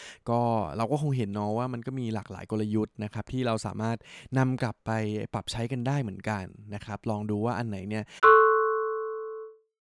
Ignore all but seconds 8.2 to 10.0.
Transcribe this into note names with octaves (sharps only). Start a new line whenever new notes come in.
A4 C6 C#6 E6 F#6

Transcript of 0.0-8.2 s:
ก็เราก็คงเห็นเนาะว่ามันก็มีหลากหลายกลยุทธ์นะครับที่เราสามารถนำกลับไปปรับใช้กันได้เหมือนกันนะครับ ลองดูว่าอันไหนเนี่ย